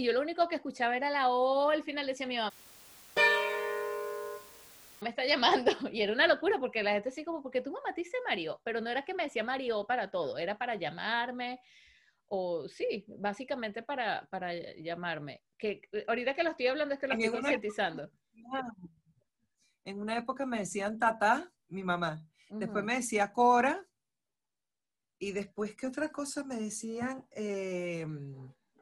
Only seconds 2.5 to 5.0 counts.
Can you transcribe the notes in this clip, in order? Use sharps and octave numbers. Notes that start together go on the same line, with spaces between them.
G#3 A#4 D5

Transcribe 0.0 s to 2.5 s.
yo lo único que escuchaba era la O, al final decía mi mamá